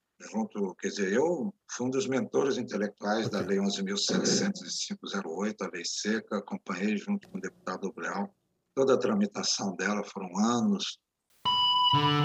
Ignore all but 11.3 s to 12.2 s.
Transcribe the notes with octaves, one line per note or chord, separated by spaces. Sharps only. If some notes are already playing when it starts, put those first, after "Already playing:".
B5
D3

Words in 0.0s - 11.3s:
junto, quer dizer, eu fui um dos mentores intelectuais da Lei 11.70508, a Lei Seca, acompanhei junto com o deputado Obreal toda a tramitação dela, foram anos